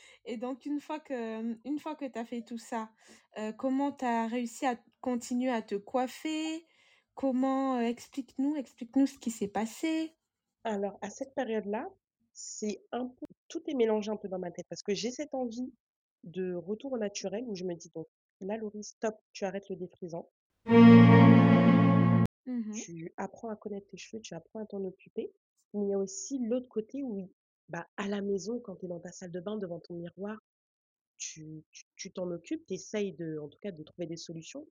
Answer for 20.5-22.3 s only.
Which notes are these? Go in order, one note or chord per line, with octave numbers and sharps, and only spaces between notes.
A#2 F3 A3 A#3 C#4 A#4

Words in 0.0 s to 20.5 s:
Et donc une fois que une fois que tu as fait tout ça, heu, comment tu as réussi à continuer à te coiffer? Comment, heu, explique-nous explique-nous ce qui s'est passé? Alors à cette période-là, c'est un peu tout est mélangé un peu dans ma tête parce que j'ai cette envie de retour au naturel où je me dis: «Donc là Laurie, stop, tu arrêtes le défrisant,